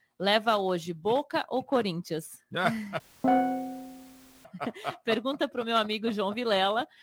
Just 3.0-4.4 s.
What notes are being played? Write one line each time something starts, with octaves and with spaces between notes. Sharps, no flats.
C4 F#5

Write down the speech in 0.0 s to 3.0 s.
Leva hoje Boca ou Corinthians?